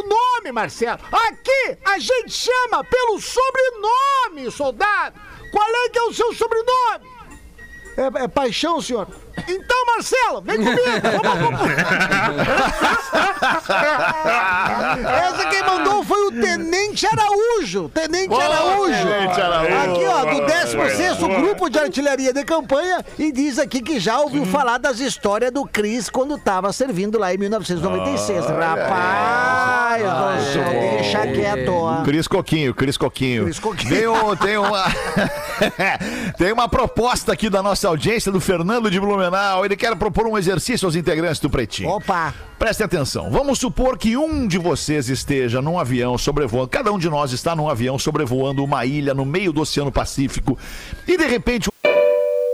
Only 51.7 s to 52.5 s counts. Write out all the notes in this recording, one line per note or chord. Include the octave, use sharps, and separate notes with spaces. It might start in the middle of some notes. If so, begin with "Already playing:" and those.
B4 D5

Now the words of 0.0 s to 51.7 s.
nome, Marcelo. Aqui a gente chama pelo sobrenome, soldado. Qual é que é o seu sobrenome? É, é paixão, senhor. Então, Marcelo, vem comigo. Vamos, vamos. Essa quem mandou foi o Tenente Araújo. Tenente Araújo. Tenente Araújo. Aqui, ó, do Boa, 16 boa. Grupo de Artilharia de Campanha. E diz aqui que já ouviu falar das histórias do Cris quando tava servindo lá em 1996. Rapaz! Ah, eu não sei. Deixa quieto. ó. Cris Coquinho, Cris Coquinho. Cris Coquinho. Tem, um- tem uma. tem uma proposta aqui da nossa audiência, do Fernando de Blumenau. Ele quer propor um exercício aos integrantes do Pretinho. Opa. Prestem atenção. Vamos supor que um de vocês esteja num avião sobrevoando. Cada um de nós está num avião sobrevoando uma ilha no meio do Oceano Pacífico. E de repente